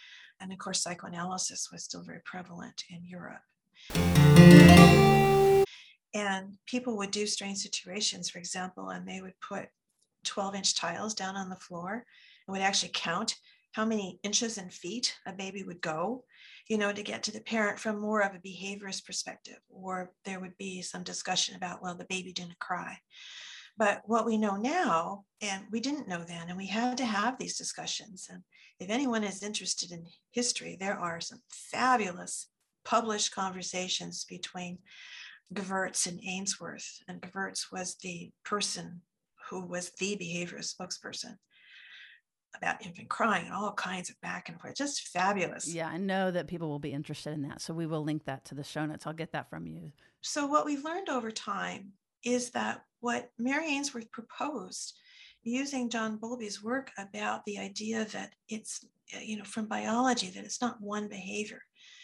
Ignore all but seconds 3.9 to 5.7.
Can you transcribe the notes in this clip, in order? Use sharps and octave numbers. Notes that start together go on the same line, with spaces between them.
F2
D3
F3
D4
F2 E4
F4
D2 G4